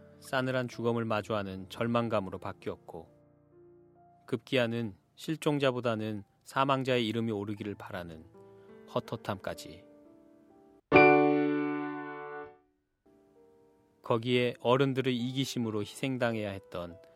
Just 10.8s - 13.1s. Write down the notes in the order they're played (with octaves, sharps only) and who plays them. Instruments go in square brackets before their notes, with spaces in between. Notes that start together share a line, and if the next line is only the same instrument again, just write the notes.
[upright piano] D3 D4 F#4 D7